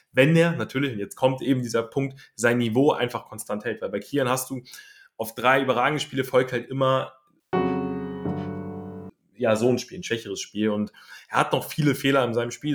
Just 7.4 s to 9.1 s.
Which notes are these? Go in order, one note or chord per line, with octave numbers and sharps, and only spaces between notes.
F2 C#3 F#3 F#4
G2 D3 F#3